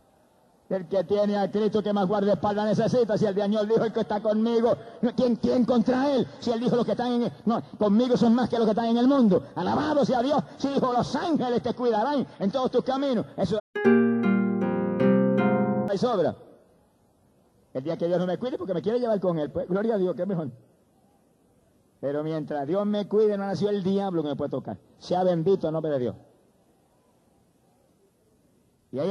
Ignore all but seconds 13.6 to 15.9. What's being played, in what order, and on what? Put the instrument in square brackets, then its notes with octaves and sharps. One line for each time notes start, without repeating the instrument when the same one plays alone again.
[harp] G#4
A#2 G4
G3 F4
F2
C3 G3
G#2 F4